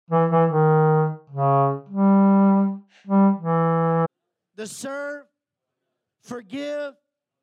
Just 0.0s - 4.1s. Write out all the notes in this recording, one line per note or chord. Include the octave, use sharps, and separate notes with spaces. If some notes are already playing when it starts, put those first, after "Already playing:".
E3
E3
D#3
C#3
G3
G3
E3